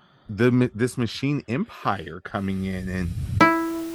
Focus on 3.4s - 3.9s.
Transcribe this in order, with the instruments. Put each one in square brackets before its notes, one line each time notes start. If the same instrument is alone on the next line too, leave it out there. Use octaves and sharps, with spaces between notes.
[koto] E4